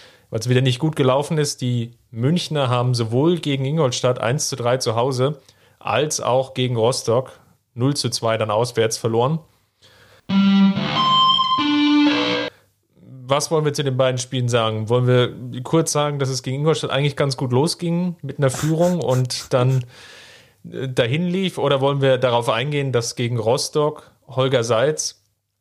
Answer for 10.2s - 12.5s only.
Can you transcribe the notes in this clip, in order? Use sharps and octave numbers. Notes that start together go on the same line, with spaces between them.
G3
D2
C6
D4
B4 C#5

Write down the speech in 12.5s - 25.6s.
was wollen wir zu den beiden Spielen sagen? Wollen wir kurz sagen, dass es gegen Ingolstadt eigentlich ganz gut losging mit einer Führung und dann äh, dahin lief? Oder wollen wir darauf eingehen, dass gegen Rostock Holger Seitz